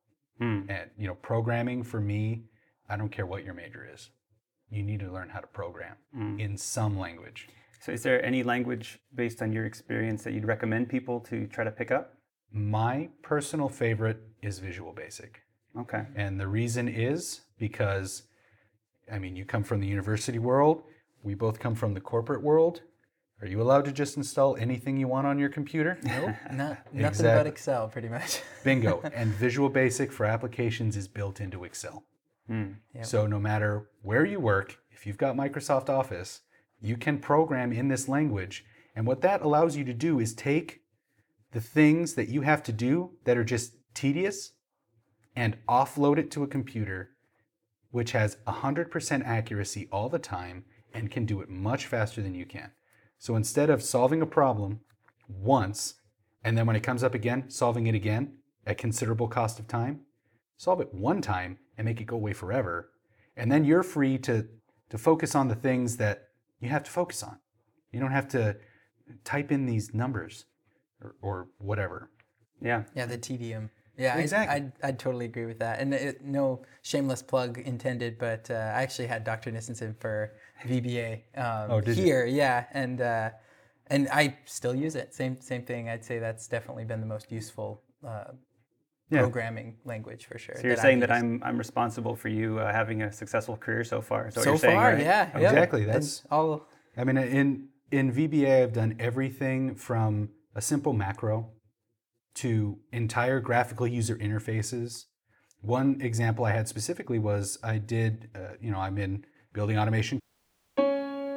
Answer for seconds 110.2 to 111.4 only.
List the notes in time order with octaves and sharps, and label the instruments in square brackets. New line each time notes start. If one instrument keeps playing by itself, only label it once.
[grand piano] C#4 C#5